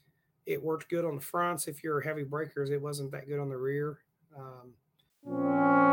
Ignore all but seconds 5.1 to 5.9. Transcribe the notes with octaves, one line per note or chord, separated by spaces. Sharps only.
A#2 F3 C4 C#4